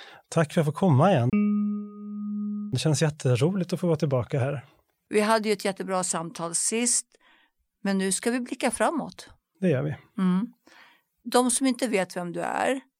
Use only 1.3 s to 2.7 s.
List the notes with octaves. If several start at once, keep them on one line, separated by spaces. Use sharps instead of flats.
G#3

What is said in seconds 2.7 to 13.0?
Det känns jätteroligt att få vara tillbaka här. Vi hade ju ett jättebra samtal sist, men nu ska vi blicka framåt. Det gör vi. Mm. De som inte vet vem du är,